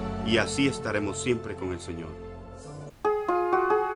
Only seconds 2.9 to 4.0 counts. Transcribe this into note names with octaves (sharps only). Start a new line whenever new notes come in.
G#4
F4
F#4
G#4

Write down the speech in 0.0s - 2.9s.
y así estaremos siempre con el Señor.